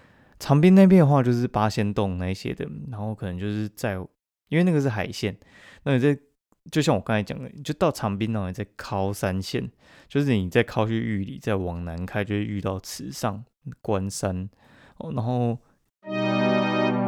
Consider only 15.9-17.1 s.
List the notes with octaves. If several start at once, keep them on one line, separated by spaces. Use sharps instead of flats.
B2 G3 D#4 D#5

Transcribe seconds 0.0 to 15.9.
长滨那边的话就是八仙洞那些的，然后可能就是在因为那个是海线，那你在就像我刚才讲的，就到长滨然后再靠山线，就是你在靠去玉里，再往南开就会遇到池上关山然后。